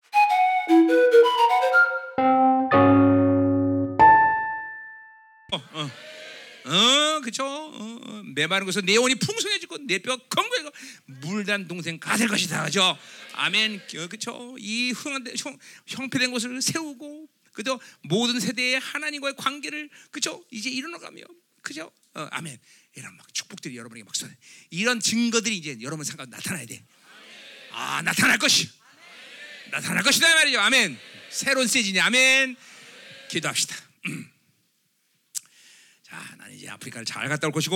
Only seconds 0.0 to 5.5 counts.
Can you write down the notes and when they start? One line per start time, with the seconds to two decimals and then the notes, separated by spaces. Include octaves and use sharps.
0.14 G#5
0.30 F#5
0.68 E4
0.88 B4
1.11 A#4
1.24 B5
1.38 A#5
1.49 F#5
1.61 C5
1.73 F6
2.18 C4
2.71 G#2 C#4 F#4 C#5 D#6 A6
3.99 A5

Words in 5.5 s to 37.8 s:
어. 어, 그쵸? 어, 메마른 것은 내 영혼이 풍성해지고 내 뼈가 건강해고 물단 동생 가될 것이다. 그죠? 아멘. 어, 그쵸? 이 흥한 형, 형패된 것을 세우고 그죠? 모든 세대의 하나님과의 관계를 그죠? 이제 이루어가며 그죠? 어, 아멘. 이런 막 축복들이 여러분에게 막 쏟아. 이런 증거들이 이제 여러분 상관 나타나야 돼. 아 나타날 것이. 나타날 것이다 말이죠. 아멘. 새로운 시즌이 아멘. 기도합시다. 자, 나는 이제 아프리카를 잘 갔다 올 것이고.